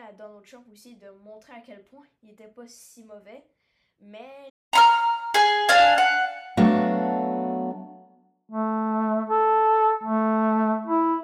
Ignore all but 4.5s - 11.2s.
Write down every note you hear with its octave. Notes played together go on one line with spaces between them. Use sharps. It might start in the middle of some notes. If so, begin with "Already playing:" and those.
A#5 B5 F6
G#4 G#5
D4 F5 G#5
F#5
F#3 A3 B3 D4 F#4 F5
A3
A4
A3
E4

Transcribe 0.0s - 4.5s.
à Donald Trump aussi de montrer à quel point il n'était pas si mauvais, mais